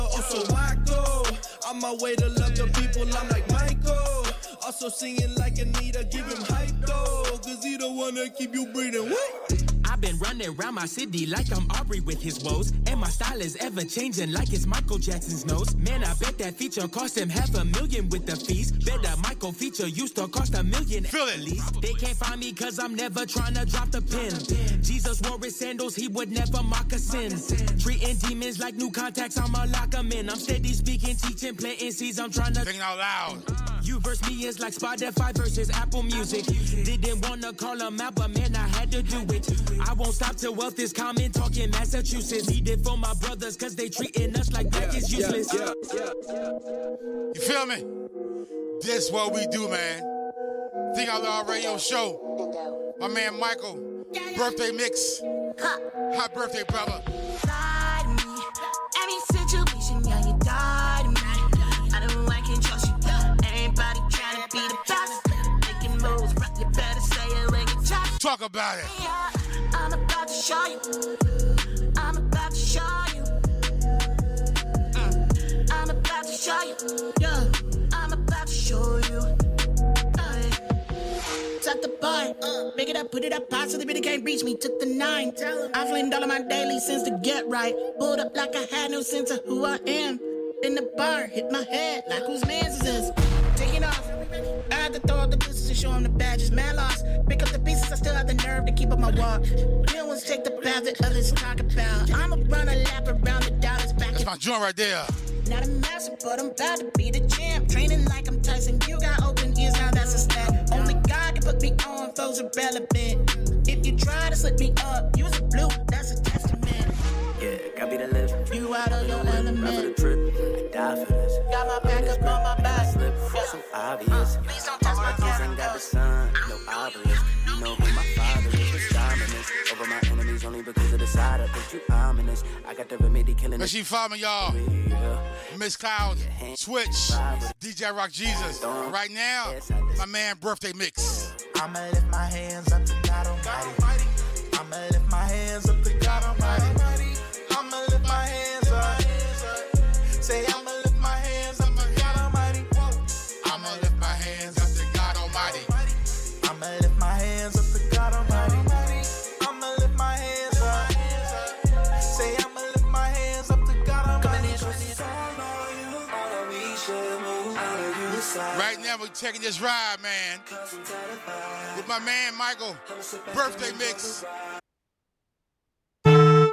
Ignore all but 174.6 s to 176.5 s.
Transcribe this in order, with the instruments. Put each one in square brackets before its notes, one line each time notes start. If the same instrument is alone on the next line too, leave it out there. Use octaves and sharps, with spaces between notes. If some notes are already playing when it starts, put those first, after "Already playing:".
[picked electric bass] D#3 [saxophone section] A4